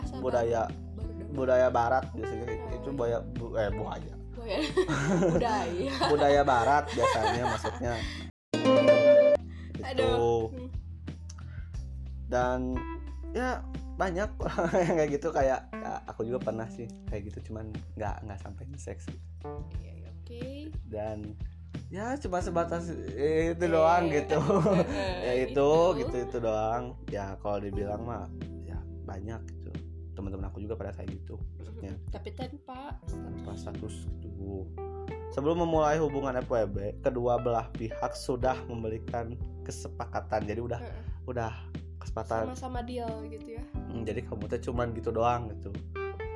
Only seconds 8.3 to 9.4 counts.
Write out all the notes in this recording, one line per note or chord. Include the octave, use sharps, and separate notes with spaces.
D#4
C4
D5
D5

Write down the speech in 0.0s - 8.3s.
budaya Baru budaya barat biasanya Oh, itu iya. budaya bu, eh buaya Budaya. budaya. budaya barat biasanya maksudnya